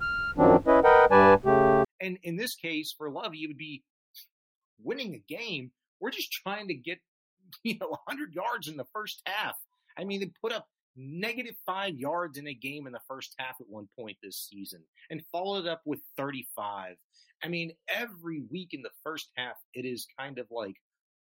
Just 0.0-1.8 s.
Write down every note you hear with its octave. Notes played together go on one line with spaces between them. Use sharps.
F6
F#2 D#3 F3 F#3 C4 D4
C#4 E4 B4 D#5
A#4 B4 D#5 F#5 G5
G2 G3 B4 D5 G#5 A5
C#3 A3 G4